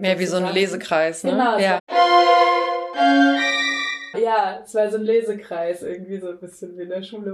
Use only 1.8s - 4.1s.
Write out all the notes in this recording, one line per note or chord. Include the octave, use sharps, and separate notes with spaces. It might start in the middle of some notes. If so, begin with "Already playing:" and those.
F4 B4 C5 C6
C#4 F5 G6
D6 A#6 B6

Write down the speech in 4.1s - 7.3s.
War, ja, es war so ein Lesekreis, irgendwie so ein bisschen wie in der Schule